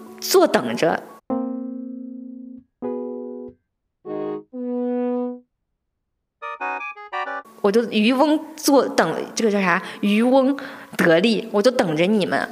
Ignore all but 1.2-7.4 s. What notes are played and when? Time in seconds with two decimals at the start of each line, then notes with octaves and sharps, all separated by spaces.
1.30 A#3 C4
2.82 B3 F#4 G#4 B4
4.05 D#3 G#3 D#4 F#4 G#4
4.54 B3
6.42 A#4 D5 D#6
6.60 C#4 D#4 F#4 B4 G#5
6.80 G#5 D6
6.96 G#4
7.13 F#4 D5 G5 A#5 B5
7.26 C#4 G4 B4 D5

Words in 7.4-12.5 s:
我就渔翁坐等，这个叫啥？渔翁得力，我就等着你们。